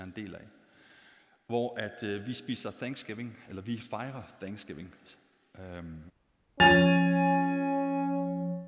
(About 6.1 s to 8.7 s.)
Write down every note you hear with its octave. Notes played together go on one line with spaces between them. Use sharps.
F3 C#4 G#5 A6 F7